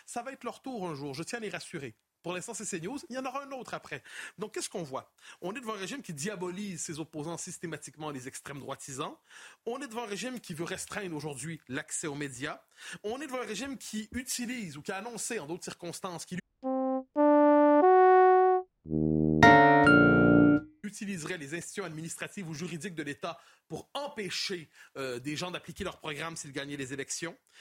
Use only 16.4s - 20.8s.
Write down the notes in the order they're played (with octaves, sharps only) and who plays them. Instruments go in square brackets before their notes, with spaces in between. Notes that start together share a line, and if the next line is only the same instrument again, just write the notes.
[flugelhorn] C4
D4
F#4
[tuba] D#2
[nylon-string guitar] D3 C#4 D4 [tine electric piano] F5 A#5 A#6
[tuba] A#1 [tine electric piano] F6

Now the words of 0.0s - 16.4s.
Ça va être leur tour un jour, je tiens à les rassurer. Pour l'instant, c'est CNews. Il y en aura un autre après. Donc, qu'est-ce qu'on voit? On est devant un régime qui diabolise ses opposants systématiquement, les extrêmes droitisants. On est devant un régime qui veut restreindre aujourd'hui l'accès aux médias. On est devant un régime qui utilise ou qui a annoncé en d'autres circonstances qu'il